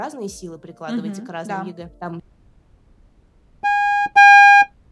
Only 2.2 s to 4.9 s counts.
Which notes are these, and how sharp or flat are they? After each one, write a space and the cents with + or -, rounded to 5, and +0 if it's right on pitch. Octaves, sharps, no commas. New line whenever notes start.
G#5 -30
G#5 -45